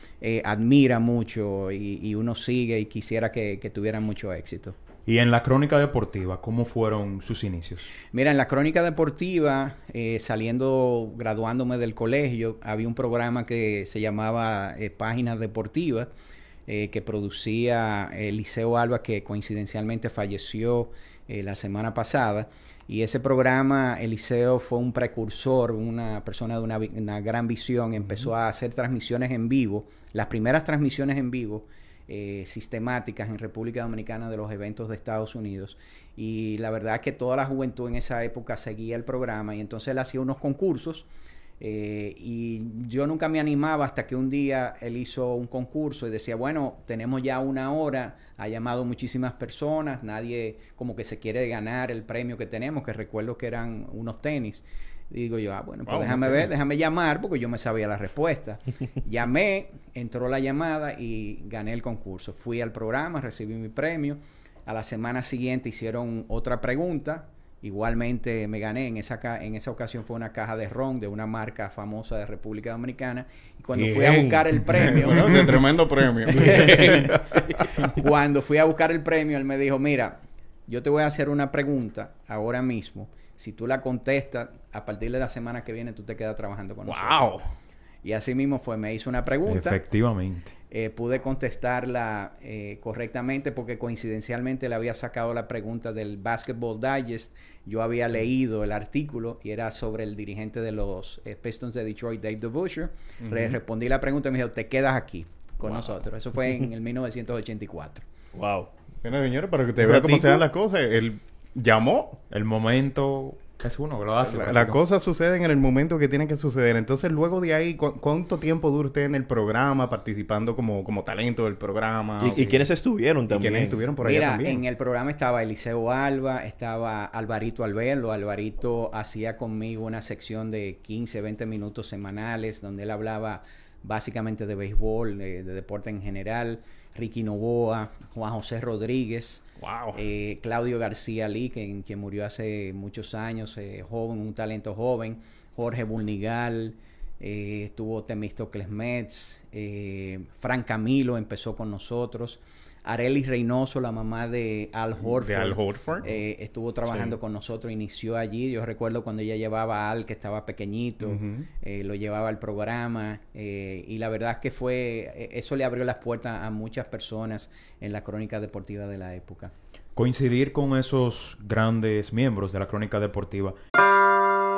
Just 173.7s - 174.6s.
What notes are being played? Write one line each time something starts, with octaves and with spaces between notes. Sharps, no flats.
G3 F5